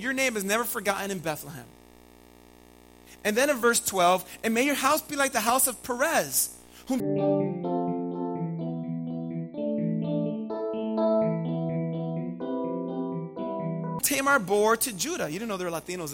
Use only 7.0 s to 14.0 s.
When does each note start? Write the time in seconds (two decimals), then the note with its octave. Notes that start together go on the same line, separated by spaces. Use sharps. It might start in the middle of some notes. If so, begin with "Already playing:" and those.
Already playing: D3 G3 D4 G4
7.16 G3 D4 G4
7.40 F3
7.64 C4 F4 A4
7.88 F3
8.11 C4 F4 A4
8.35 E3
8.59 B3 E4
8.83 E3
9.07 B3 E4
9.30 E3
9.54 A3 D4
9.78 E3
10.02 A3 D4
10.26 A3
10.50 E4 A4
10.73 A3
10.97 E4 A4
11.21 E3
11.45 B3 E4
11.69 E3
11.93 B3 E4
12.16 F3
12.40 C4 E4 G4 B4
12.64 F3
12.88 C4 E4 G4 B4
13.12 E3
13.36 G3 B3 E4 B4
13.59 E3
13.84 B4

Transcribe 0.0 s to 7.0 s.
your name is never forgotten in Bethlehem. And then in verse 12, and may your house be like the house of Perez, whom